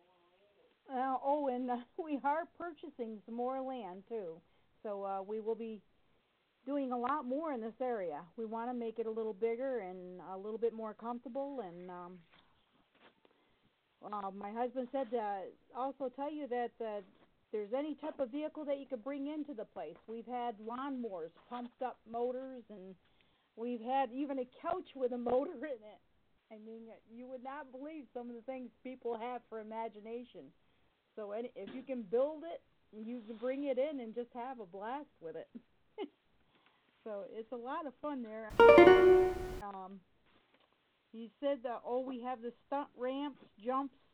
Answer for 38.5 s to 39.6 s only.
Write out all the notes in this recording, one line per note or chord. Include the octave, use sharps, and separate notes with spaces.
A#4
D5
F4
F#4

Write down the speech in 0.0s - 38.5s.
uh, oh, and uh, we are purchasing some more land too. So uh, we will be doing a lot more in this area. We want to make it a little bigger and a little bit more comfortable. And um, uh, my husband said to also tell you that uh, there's any type of vehicle that you could bring into the place. We've had lawnmowers, pumped up motors, and we've had even a couch with a motor in it. I mean, you would not believe some of the things people have for imagination. So any, if you can build it, you can bring it in and just have a blast with it. So it's a lot of fun there.